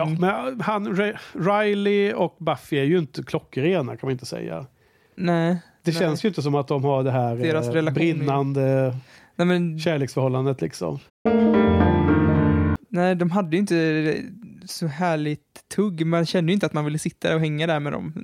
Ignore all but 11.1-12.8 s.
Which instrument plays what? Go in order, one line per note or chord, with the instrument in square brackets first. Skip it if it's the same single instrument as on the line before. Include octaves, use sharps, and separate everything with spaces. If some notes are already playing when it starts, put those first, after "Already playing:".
[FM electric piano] A3 [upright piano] A#3
[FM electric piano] D#4
[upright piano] G3
[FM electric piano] F2
[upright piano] F3
[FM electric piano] D3
[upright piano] D#3 [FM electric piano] A3
[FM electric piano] D#4
[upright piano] D3
[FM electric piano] F2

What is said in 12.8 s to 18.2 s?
Nej, de hade ju inte så härligt tugg. Man kände ju inte att man ville sitta där och hänga där med dem.